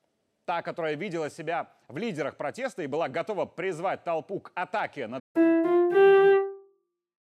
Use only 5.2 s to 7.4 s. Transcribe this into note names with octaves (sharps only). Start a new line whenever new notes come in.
E4
F4
G4